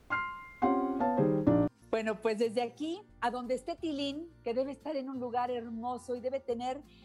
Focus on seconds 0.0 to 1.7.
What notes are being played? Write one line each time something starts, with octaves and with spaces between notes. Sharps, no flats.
C6 F6 C7
C4 C#4 F4 G4 F#5 C6
B3 C#5 F5 A5
D#3 G3 G#4 C5
A#1 D4 D#4